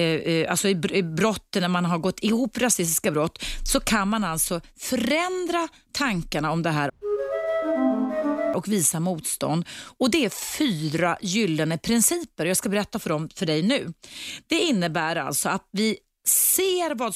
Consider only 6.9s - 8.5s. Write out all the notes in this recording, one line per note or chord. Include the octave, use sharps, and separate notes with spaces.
G#4
C#5
E5
E5
D#4
C4
A3
D#5
D4
E5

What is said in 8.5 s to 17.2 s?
och visa motstånd. Och Det är fyra gyllene principer. Jag ska berätta för dem för dig nu. Det innebär alltså att vi ser vad